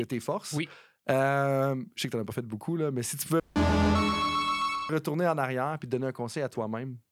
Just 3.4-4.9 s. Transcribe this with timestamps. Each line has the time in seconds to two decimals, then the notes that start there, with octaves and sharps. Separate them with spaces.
3.56 E2 G#3 D4
3.95 C#6 E6